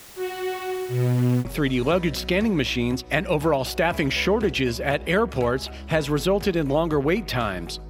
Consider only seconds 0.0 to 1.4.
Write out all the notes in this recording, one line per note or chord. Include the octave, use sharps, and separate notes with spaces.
F#4
B2